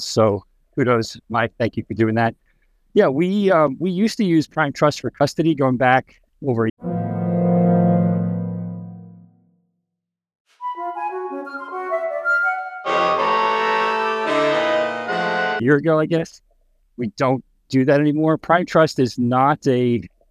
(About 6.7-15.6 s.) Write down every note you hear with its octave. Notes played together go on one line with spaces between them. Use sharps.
A2 D#3 F3 B3
B5
F4
G#5
F#4
C#4
F6
C6
F#4
E5
D5
F6
F#5
F2 G4 C#5 D#5
A3 G4 A4 B4 C#5 A#5
D3 D#4 E4
A#2 B3 D#5
F3 G#3 A3 F#5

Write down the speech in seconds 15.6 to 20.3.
year ago, I guess. We don't do that anymore. Prime Trust is not a